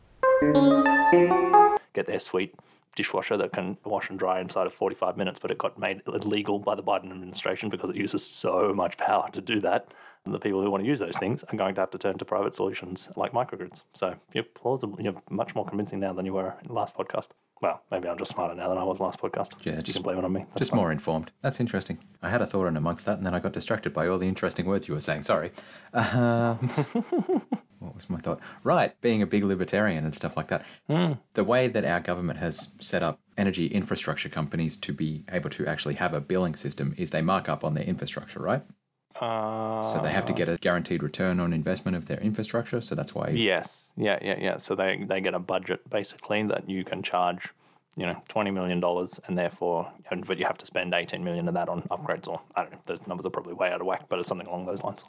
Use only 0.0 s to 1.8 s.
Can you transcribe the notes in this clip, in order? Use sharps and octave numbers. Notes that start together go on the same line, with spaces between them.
C5
D3
C#4
D#5
A5
F3
F#4
G#4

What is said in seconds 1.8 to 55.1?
get their sweet dishwasher that can wash and dry inside of 45 minutes, but it got made illegal by the Biden administration because it uses so much power to do that. And the people who want to use those things are going to have to turn to private solutions like microgrids. So you're plausible, you're much more convincing now than you were in the last podcast. Well, maybe I'm just smarter now than I was last podcast. Yeah, you just- can blame it on me. That's Just fine. more informed. That's interesting. I had a thought on amongst that, and then I got distracted by all the interesting words you were saying. Sorry. Um, what was my thought? Right, being a big libertarian and stuff like that. The way that our government has set up energy infrastructure companies to be able to actually have a billing system is they mark up on their infrastructure, right? Uh, So they have to get a guaranteed return on investment of their infrastructure. So that's why. Yes, yeah, yeah, yeah. So they they get a budget basically that you can charge, you know, twenty million dollars, and therefore, and, but you have to spend eighteen million of that on upgrades, or I don't know. Those numbers are probably way out of whack, but it's something along those lines.